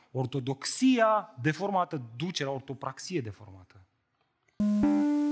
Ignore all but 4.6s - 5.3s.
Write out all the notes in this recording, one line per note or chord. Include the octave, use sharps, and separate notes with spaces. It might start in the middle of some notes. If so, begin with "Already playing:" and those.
Already playing: G#3
D4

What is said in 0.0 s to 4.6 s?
ortodoxia deformată duce la ortopraxie deformată.